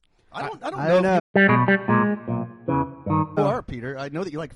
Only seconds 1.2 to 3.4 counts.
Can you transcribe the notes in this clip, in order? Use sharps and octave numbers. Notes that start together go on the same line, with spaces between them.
G3
B1 B2 G#3
G3
B1 A#2 G#3
B1 A#2
E2 C#3 E3
G2 D#3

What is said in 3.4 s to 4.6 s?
you are Peter. I know that you like